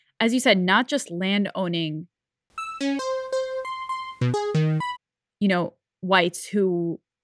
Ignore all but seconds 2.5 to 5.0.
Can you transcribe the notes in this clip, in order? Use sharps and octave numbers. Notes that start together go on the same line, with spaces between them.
E6
C#4
C5
C5
C6
C6
B2
G#4
D#3
B5